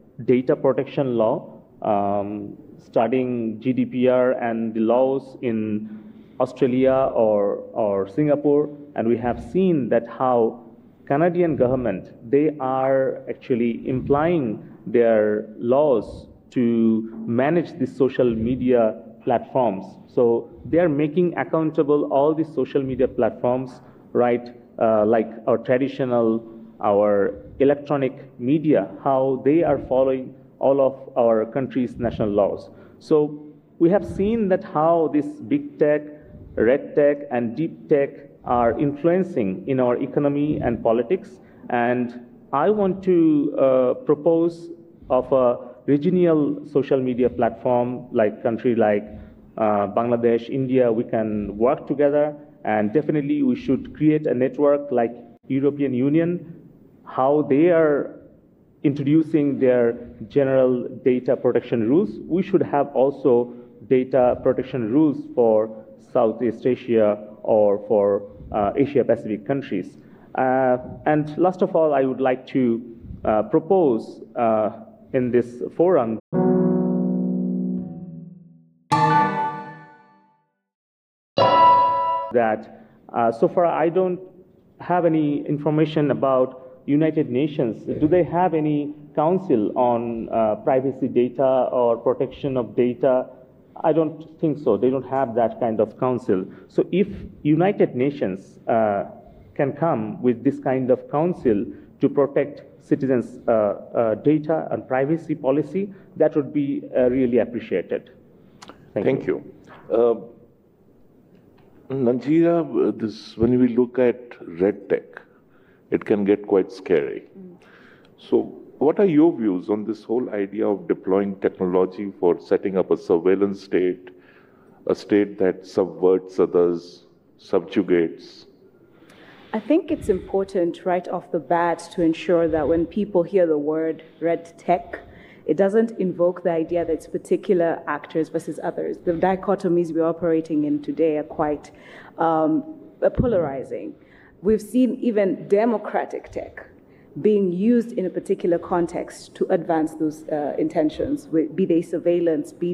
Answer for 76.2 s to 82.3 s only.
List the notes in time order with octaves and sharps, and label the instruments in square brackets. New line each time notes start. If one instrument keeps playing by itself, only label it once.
[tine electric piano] E3 F#3 B3
[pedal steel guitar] D#3 D6 [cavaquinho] A5
[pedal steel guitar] G3 B3 F#6
[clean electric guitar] C#5 E5 B5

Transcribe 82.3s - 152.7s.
that uh, so far I don't have any information about United Nations. Do they have any council on uh, privacy data or protection of data? I don't think so. They don't have that kind of council. So if United Nations uh, can come with this kind of council to protect citizens' uh, uh data and privacy policy, that would be uh, really appreciated. Thank, Thank you. you. Uh, Nanjira, this, when we look at red tech, it can get quite scary. Mm. So what are your views on this whole idea of deploying technology for setting up a surveillance state, a state that subverts others, subjugates? I think it's important right off the bat to ensure that when people hear the word red tech, it doesn't invoke the idea that it's particular actors versus others. The dichotomies we're operating in today are quite um, polarizing. We've seen even democratic tech being used in a particular context to advance those uh, intentions, be they surveillance, be